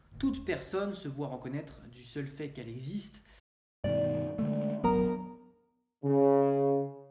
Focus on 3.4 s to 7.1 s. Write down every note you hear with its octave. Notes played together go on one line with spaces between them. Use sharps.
G2 B2 D#3 D5
D3 G#3 A3
D#1 G#1 F#3 B3 A#4 A#5
C#3